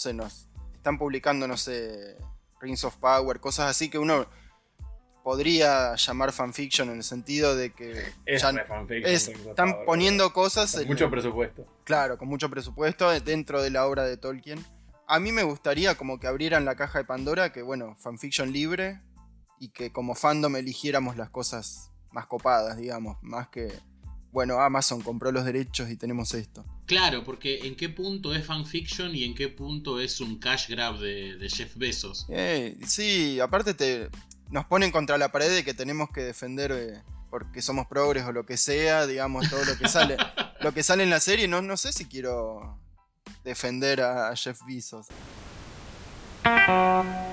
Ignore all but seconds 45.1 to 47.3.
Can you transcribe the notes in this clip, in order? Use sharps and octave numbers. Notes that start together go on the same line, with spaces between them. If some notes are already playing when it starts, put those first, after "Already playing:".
A#3
G4
F#3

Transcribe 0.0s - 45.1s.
sé, nos están publicando, no sé, Rings of Power, cosas así que uno podría llamar fanfiction en el sentido de que Es ya es- están poniendo cosas, Con en- mucho presupuesto. claro, con mucho presupuesto dentro de la obra de Tolkien. A mí me gustaría como que abrieran la caja de Pandora, que bueno, fanfiction libre y que como fandom eligiéramos las cosas más copadas, digamos, más que, bueno, Amazon compró los derechos y tenemos esto. Claro, porque en qué punto es fanfiction y en qué punto es un cash grab de, de Jeff Bezos. Eh, sí, aparte te nos ponen contra la pared de que tenemos que defender eh, porque somos progres o lo que sea, digamos, todo lo que sale. lo que sale en la serie, no, no sé si quiero defender a, Jeff Bezos,